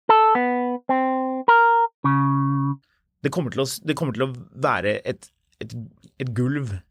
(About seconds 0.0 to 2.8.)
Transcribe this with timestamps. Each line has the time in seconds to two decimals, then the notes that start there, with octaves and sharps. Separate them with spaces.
0.09 A4
0.35 B3
0.89 C4
1.48 A#4
2.04 C#3